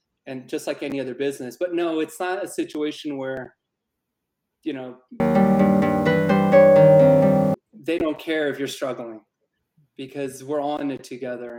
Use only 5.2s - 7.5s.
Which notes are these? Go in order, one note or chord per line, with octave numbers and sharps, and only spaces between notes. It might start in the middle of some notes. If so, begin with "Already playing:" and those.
Already playing: D#2 D#3 F#3 A#4
G3
G2
G2
E3 B4
G3 C5
G2 C#5
D#3
F2
G3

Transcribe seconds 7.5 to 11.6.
they don't care if you're struggling because we're all in it together.